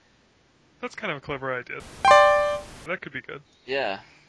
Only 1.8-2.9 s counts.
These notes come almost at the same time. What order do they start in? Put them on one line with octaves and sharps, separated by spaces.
G5 C6 D5